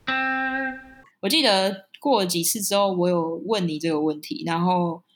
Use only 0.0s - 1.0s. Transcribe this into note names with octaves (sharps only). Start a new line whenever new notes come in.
C4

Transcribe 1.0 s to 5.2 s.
我记得过了几次之后，我有问你这个问题，然后。